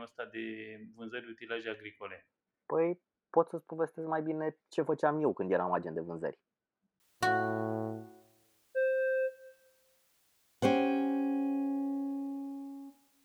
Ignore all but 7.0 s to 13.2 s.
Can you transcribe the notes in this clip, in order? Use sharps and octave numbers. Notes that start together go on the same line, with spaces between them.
A2 F#4
C5
C#4 G4 C5 F#5